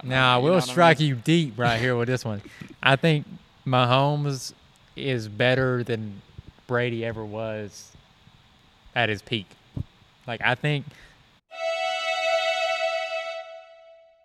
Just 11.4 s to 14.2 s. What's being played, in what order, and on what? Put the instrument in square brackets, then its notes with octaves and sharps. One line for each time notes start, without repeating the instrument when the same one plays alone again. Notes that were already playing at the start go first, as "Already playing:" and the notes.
[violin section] E5 F#5